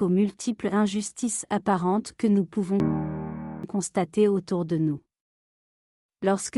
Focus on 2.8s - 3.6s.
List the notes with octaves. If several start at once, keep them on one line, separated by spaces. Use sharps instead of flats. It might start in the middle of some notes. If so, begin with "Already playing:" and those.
Already playing: D#2 D#3 G3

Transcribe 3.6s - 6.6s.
constater autour de nous. Lorsque